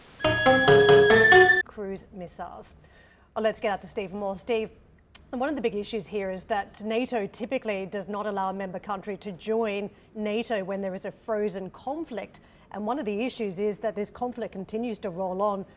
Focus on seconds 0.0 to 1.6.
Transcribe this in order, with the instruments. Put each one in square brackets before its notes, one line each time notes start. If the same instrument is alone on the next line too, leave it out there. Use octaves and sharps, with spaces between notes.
[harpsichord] D#4 [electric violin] G#6
[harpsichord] C4
C#3
C#3
[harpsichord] A3 [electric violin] A6
[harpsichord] F#4